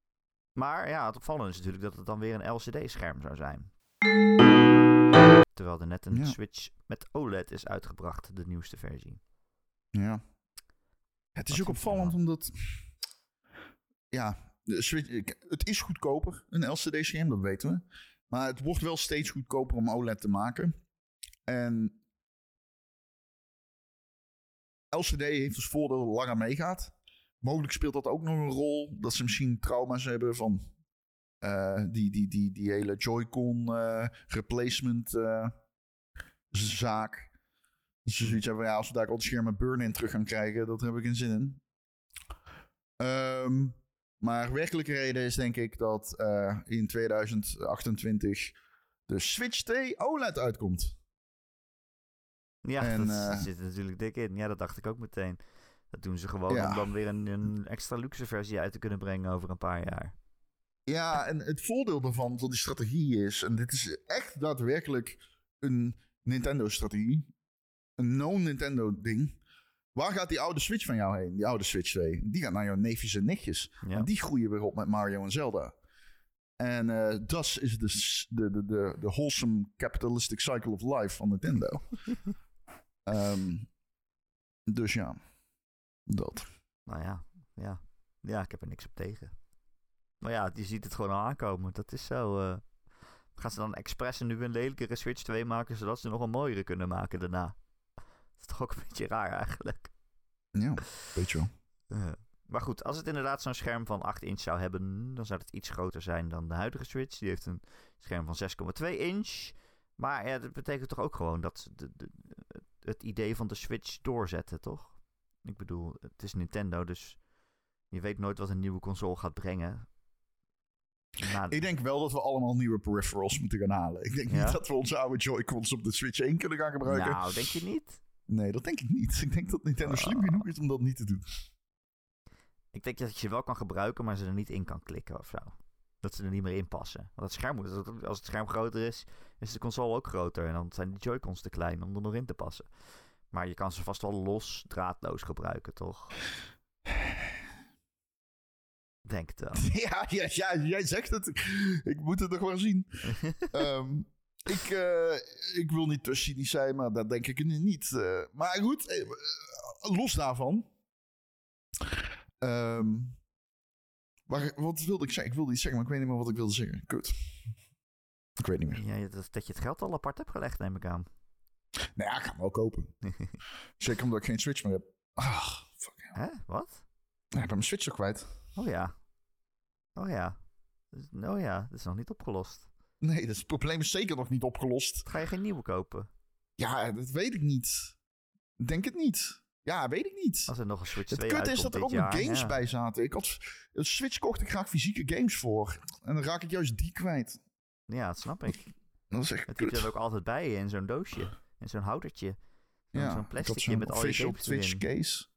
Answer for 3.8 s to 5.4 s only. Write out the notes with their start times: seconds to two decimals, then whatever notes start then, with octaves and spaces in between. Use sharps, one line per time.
4.02 G#3 A4
4.39 B2 D#4
5.13 A2 E3 D#4 G4 A4